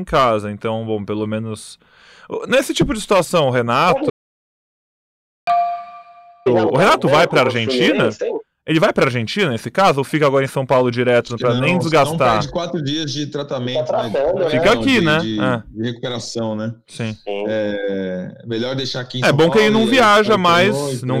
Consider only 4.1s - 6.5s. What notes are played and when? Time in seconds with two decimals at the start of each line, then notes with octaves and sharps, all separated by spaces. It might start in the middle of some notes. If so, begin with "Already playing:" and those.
5.47 F5 D6